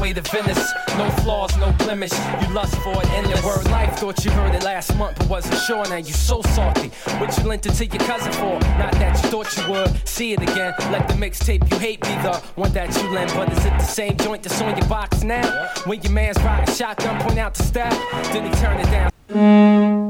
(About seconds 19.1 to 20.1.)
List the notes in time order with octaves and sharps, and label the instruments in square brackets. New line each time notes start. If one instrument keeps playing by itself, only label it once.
[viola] G#3